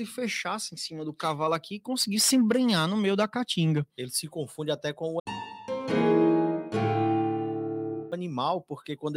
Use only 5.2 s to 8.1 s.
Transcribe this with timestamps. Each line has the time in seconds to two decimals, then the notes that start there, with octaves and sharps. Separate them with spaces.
5.27 A5 A#5
5.68 C4
5.88 E3 F#3 A#3 D#4 G#4
6.72 A2 D3 A3 F4 G4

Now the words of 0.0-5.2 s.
fechasse em cima do cavalo aqui e conseguisse embrenhar no meio da caatinga. Ele se confunde até com o